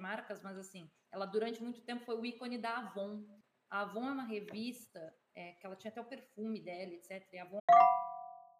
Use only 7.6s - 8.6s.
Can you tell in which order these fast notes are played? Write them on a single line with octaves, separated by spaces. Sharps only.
F5 D6 F#5 B5